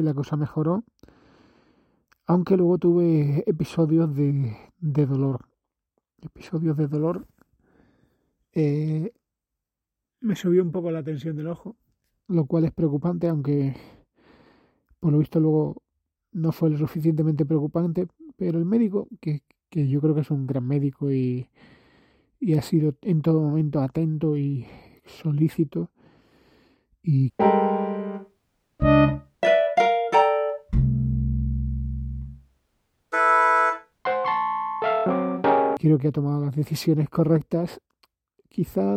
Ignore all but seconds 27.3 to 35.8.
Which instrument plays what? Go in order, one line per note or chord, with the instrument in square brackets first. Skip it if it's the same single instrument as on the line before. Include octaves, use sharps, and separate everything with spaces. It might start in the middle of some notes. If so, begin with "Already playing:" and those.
[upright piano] G3 G#3 G4 A4 A#4
[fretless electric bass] C#2 [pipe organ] D4 D#5
[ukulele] B4 D5 E5
A#4 F5
A4 D5 G5 A#5
[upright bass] C2 A3
[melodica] E4 A4 B4
[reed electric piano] C5 F#5 C6
A5 C6 C#6
A4 E5 F5
F#3 C4 D6
C#4 G4 G#4 A#4 D#5